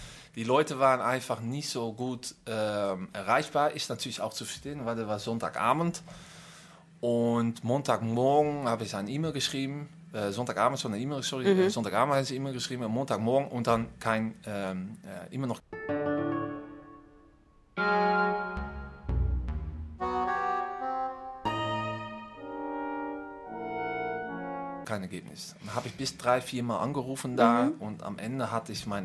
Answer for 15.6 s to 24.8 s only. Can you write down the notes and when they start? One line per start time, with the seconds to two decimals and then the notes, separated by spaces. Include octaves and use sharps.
15.73 A4
15.89 D3
16.06 D4
16.18 A2
16.32 C#5
17.78 F#3 G#3 F6
18.56 C#2
19.09 B1 F2
19.48 D#2
20.00 F#3 B3 F#4
20.27 F#4 G4 C#5
20.80 C4
21.45 A2 D#5 A#5
22.37 C#4 D4 G4 A#4
23.46 A#1 A3 E4 A#4 F#5
24.28 F3 C#4